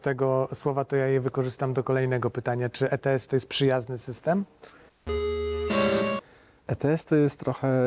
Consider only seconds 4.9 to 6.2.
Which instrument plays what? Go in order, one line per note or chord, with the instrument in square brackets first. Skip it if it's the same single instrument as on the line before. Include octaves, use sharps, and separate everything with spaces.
[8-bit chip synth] D#2 G#4
[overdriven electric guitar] A2 G3 [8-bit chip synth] G#3 [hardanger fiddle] C#5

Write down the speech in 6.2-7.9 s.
ETS to jest trochę